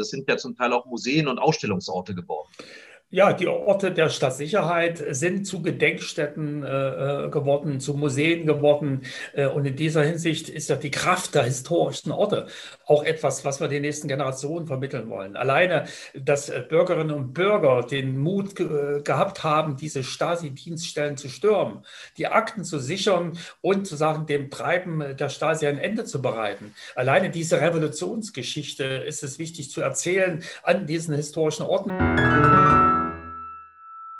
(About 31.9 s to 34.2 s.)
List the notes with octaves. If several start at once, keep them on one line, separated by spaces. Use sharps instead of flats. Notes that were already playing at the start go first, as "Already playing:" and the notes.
Already playing: F#3
E2
E1 G#6
E6
D3 F#6
E6
F#3 D6
D6
E2 E6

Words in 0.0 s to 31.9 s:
Das sind ja zum Teil auch Museen und Ausstellungsorte geworden. Ja, die Orte der Stadtsicherheit sind zu Gedenkstätten äh, äh, geworden, zu Museen geworden. Äh, und in dieser Hinsicht ist ja die Kraft der historischen Orte auch etwas, was wir den nächsten Generationen vermitteln wollen. Alleine, dass äh, Bürgerinnen und Bürger den Mut ge äh, gehabt haben, diese Stasi-Dienststellen zu stürmen, die Akten zu sichern und zu sagen, dem Treiben der Stasi ein Ende zu bereiten. Alleine diese Revolutionsgeschichte ist es wichtig zu erzählen an diesen historischen Orten.